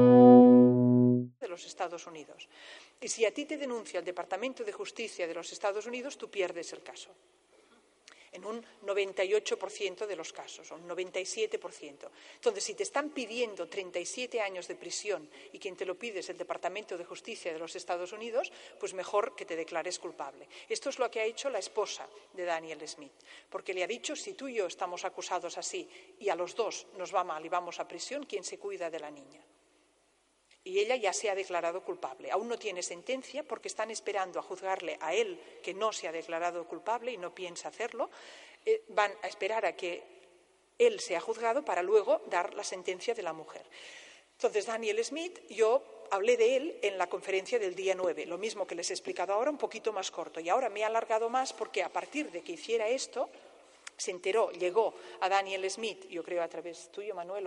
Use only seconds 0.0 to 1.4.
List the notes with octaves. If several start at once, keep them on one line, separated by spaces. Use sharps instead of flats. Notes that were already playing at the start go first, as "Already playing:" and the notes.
Already playing: B2 B3
B2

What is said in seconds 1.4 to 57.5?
de los Estados Unidos. Y si a ti te denuncia el Departamento de Justicia de los Estados Unidos, tú pierdes el caso en un 98% de los casos, un 97%. Entonces, si te están pidiendo 37 años de prisión y quien te lo pide es el Departamento de Justicia de los Estados Unidos, pues mejor que te declares culpable. Esto es lo que ha hecho la esposa de Daniel Smith, porque le ha dicho, si tú y yo estamos acusados así y a los dos nos va mal y vamos a prisión, ¿quién se cuida de la niña? Y ella ya se ha declarado culpable. Aún no tiene sentencia porque están esperando a juzgarle a él, que no se ha declarado culpable y no piensa hacerlo. Eh, van a esperar a que él sea juzgado para luego dar la sentencia de la mujer. Entonces, Daniel Smith, yo hablé de él en la conferencia del día 9, lo mismo que les he explicado ahora, un poquito más corto. Y ahora me he alargado más porque a partir de que hiciera esto, se enteró, llegó a Daniel Smith, yo creo a través tuyo, Manuel,